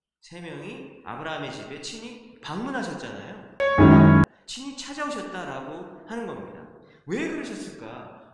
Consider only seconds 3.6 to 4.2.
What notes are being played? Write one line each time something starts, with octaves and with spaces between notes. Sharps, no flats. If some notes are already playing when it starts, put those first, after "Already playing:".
Already playing: C#5
F#2 D#3 G#3 C#4 E4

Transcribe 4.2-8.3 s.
친히 찾아오셨다라고 하는 겁니다. 왜 그러셨을까?